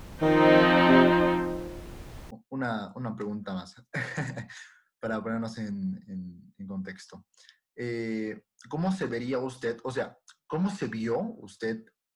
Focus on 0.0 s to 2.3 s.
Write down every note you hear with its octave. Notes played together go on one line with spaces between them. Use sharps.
D#3 F3 C4 D#4 C5
C3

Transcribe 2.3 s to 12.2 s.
una, una, pregunta más para ponernos en, en, contexto. Eh, ¿Cómo se vería usted, o sea, cómo se vio usted